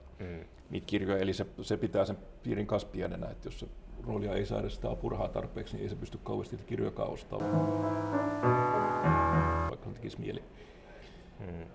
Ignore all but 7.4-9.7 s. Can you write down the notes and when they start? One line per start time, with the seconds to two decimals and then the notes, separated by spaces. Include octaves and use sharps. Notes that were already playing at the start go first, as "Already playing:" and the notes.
Already playing: G#2 E3
7.53 E3
7.82 E4
8.13 D4
8.43 B2
8.73 G#3
9.04 E2
9.33 E2